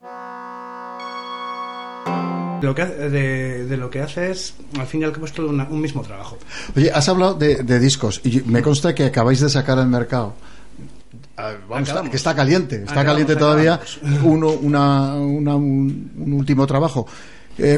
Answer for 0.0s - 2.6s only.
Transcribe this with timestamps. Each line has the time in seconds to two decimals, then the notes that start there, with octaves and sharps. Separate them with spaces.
0.02 F#3 B3
1.00 C#6
2.06 F3 G3 C4